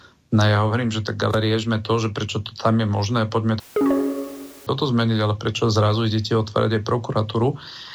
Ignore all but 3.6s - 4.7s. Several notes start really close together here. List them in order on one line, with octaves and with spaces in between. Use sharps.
G#4 C#4 F#4 C#5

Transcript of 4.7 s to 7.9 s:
toto zmeniť, ale prečo zrazu idete otvárať aj prokuratúru.